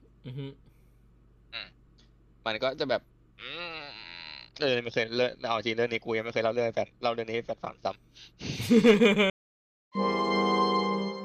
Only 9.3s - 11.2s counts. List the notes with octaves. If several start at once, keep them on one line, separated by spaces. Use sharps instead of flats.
E2 G3 A#4 C5 G#5 C6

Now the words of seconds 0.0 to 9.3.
อือฮึมันก็จะแบบอืมเออไม่เคยเรื่องเอาจริงเรื่องนี้กูยังไม่เคยเล่าเรื่องให้แฟนเล่าเรื่องนี้ให้แฟนฟังซ้